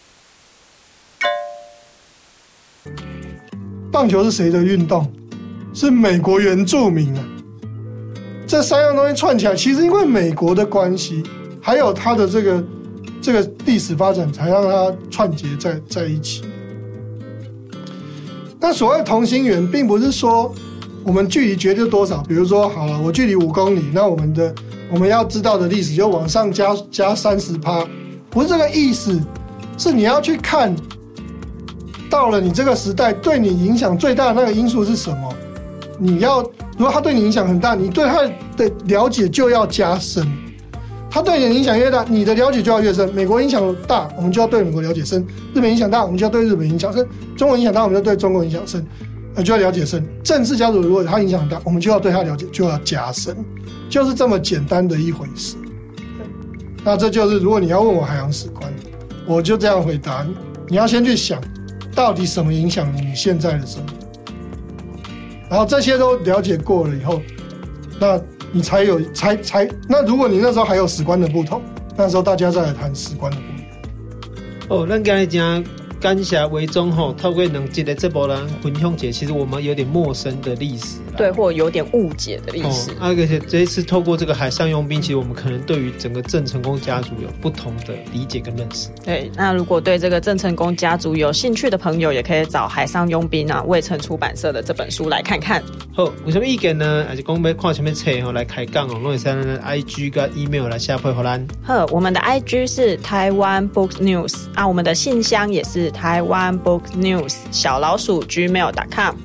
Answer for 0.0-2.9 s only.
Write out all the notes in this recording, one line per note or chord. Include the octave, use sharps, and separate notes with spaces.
D5 F5 C6 F#6 A#6 C#7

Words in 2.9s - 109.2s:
棒球是谁的运动？是美国原住民啊！这三样东西串起来，其实因为美国的关系，还有它的这个这个历史发展，才让它串结在在一起。那所谓同心圆，并不是说我们距离绝对多少。比如说，好了，我距离五公里，那我们的我们要知道的历史就往上加加三十趴，不是这个意思。是你要去看，到了你这个时代，对你影响最大的那个因素是什么？你要，如果他对你影响很大，你对他的了解就要加深。他对你的影响越大，你的了解就要越深。美国影响大，我们就要对美国了解深；日本影响大，我们就要对日本影响深；中国影响大，我们就对中国影响深，呃，就要了解深。政治家族如果他影响大，我们就要对他了解就要加深，就是这么简单的一回事。那这就是如果你要问我海洋史观，我就这样回答你：你要先去想，到底什么影响你现在的生活？然后这些都了解过了以后，那你才有才才那如果你那时候还有史官的不同，那时候大家再来谈史官的不同。哦，那刚才讲。感谢维中吼，透过两集的这波人分享解，其实我们有点陌生的历史，对，或有点误解的历史。哦、而且这一次透过这个海上佣兵，其实我们可能对于整个郑成功家族有不同的理解跟认识。对，那如果对这个郑成功家族有兴趣的朋友，也可以找海上佣兵啊，卫城出版社的这本书来看看。好，有什么意见呢？还是讲要看什么册吼来开讲哦？弄一下 IG 跟 email 来下配荷兰。呵，我们的 IG 是台湾 Book News 啊，我们的信箱也是台湾 Book News 小老鼠 gmail.com。